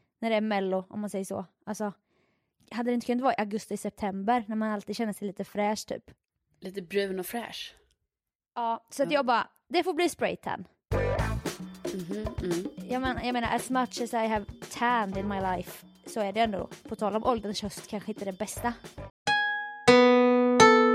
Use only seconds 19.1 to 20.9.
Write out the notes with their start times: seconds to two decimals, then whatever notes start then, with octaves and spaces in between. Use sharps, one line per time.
19.27 G#5
19.88 B3
20.60 A4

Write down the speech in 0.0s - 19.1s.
när det är mello, om man säger så. Alltså, hade det inte kunnat vara i augusti-september när man alltid känner sig lite fräsch typ? Lite brun och fräsch. Ja, så att jag bara, det får bli spraytan. Mhm, mm. Jag, men, jag menar, as much as I have tanned in my life så är det ändå, på tal om ålderns höst, kanske inte det bästa